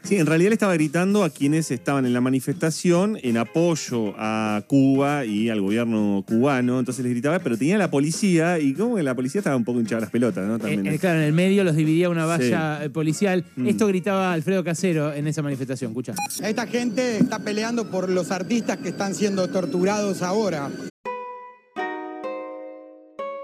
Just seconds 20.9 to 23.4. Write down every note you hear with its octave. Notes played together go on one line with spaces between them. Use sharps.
B4
D#4 F#4 A#4
C5
C#5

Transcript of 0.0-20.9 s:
Sí, en realidad le estaba gritando a quienes estaban en la manifestación en apoyo a Cuba y al gobierno cubano. Entonces les gritaba, pero tenía la policía y como que la policía estaba un poco hinchada las pelotas, ¿no? También. Eh, eh, claro, en el medio los dividía una valla policial. Mm. Esto gritaba Alfredo Casero en esa manifestación, escucha. Esta gente está peleando por los artistas que están siendo torturados ahora.